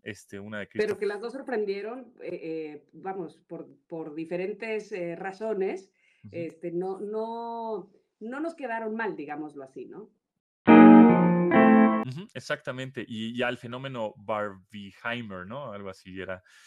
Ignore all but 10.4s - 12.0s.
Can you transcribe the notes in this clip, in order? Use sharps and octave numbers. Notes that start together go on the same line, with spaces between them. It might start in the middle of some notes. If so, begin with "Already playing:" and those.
F#3 A#3 D#4 G#4
F3
A3 C4 E4